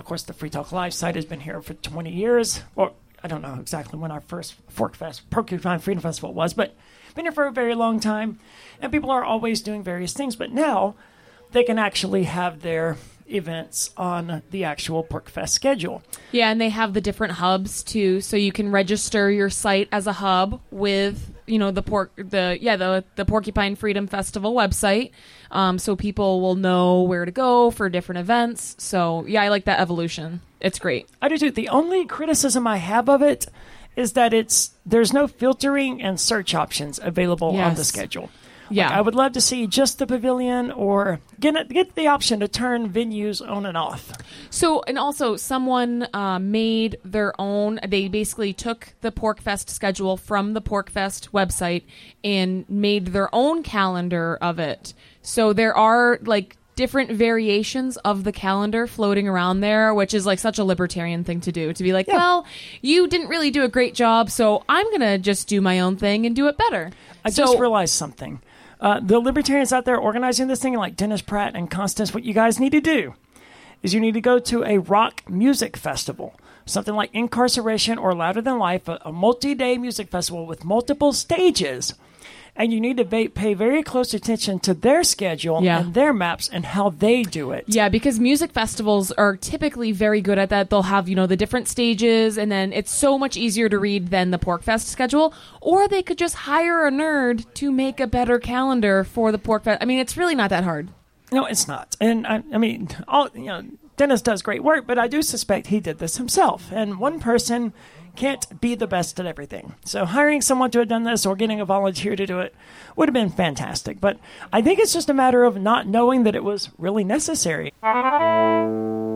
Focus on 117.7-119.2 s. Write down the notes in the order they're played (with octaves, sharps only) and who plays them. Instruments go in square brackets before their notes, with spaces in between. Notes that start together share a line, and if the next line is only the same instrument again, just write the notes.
[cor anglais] A3
B3
C4
D4
[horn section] A2 [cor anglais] E4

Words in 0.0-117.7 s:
of course, the Free Talk Live site has been here for 20 years, or I don't know exactly when our first Fork Fest, Porcupine Freedom Festival was, but been here for a very long time, and people are always doing various things. But now they can actually have their events on the actual Porcfest schedule. Yeah, and they have the different hubs too, so you can register your site as a hub with you know the pork the yeah the the Porcupine Freedom Festival website, um, so people will know where to go for different events. So yeah, I like that evolution. It's great. I do too. The only criticism I have of it is that it's there's no filtering and search options available on the schedule. Yeah. Like, I would love to see just the pavilion or get get the option to turn venues on and off. So, and also, someone uh, made their own. They basically took the Porcfest schedule from the Porcfest website and made their own calendar of it. So there are like different variations of the calendar floating around there, which is like such a libertarian thing to do. To be like, Yeah. well, you didn't really do a great job, so I'm gonna just do my own thing and do it better. I so, just realized something. Uh, the libertarians out there organizing this thing, like Dennis Pratt and Constance, what you guys need to do is you need to go to a rock music festival, something like Inkcarceration or Louder Than Life, a, a multi day music festival with multiple stages. And you need to ba- pay very close attention to their schedule Yeah. and their maps and how they do it. Yeah, because music festivals are typically very good at that. They'll have, you know, the different stages and then it's so much easier to read than the Porcfest schedule. Or they could just hire a nerd to make a better calendar for the Porcfest. I mean, it's really not that hard. No, it's not. And I, I mean, all you know, Dennis does great work, but I do suspect he did this himself. And one person can't be the best at everything. So hiring someone to have done this or getting a volunteer to do it would have been fantastic. But I think it's just a matter of not knowing that it was really necessary